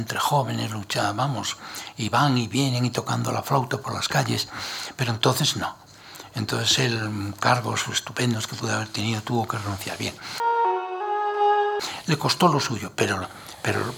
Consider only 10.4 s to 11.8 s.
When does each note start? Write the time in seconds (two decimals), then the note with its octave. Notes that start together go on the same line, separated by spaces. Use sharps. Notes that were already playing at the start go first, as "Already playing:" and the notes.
Already playing: A#4
10.65 F#4
11.01 G#4
11.37 G#4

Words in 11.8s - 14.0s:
le costó lo suyo, pero, pero,